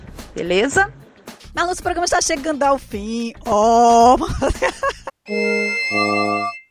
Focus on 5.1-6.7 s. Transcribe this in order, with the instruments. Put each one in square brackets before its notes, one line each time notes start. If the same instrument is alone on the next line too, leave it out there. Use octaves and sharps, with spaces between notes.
[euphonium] G#3 [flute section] A#4 [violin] C7 E7
[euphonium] G#2 [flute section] F5 D6